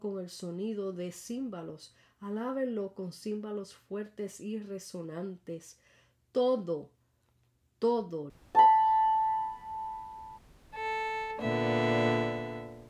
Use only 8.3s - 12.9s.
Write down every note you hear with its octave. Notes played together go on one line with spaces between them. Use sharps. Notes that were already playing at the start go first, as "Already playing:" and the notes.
A5 B5
A4
A#2 D3 B3 E5